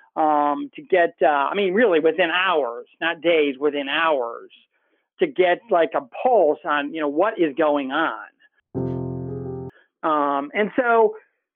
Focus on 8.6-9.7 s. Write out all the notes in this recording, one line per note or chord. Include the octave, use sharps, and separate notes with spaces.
F2 C3 F3 G4
G#4
G4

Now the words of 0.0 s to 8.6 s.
um, to get, uh, I mean, really within hours, not days, within hours, to get like a pulse on, you know, what is going on.